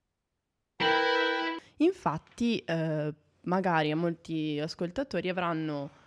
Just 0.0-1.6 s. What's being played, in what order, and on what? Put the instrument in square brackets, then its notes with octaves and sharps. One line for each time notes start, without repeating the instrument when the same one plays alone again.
[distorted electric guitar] E4 B5 [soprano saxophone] A#4 [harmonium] B4 G5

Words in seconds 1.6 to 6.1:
Infatti, eh, magari molti ascoltatori avranno